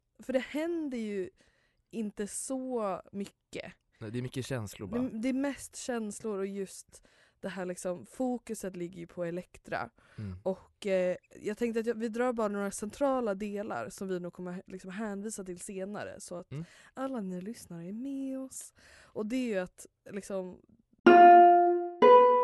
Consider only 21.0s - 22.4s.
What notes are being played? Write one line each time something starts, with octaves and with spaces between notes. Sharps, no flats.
F4
B4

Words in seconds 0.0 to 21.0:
för det händer ju inte så mycket. Nej, Det är mycket känslor bara. Det, det är mest känslor och just det här liksom, fokuset ligger ju på Elektra. Mm. Och eh, jag tänkte att jag, vi drar bara några centrala delar som vi nog kommer liksom hänvisa till senare så att Mm. alla ni lyssnare är med oss. Och det är ju att liksom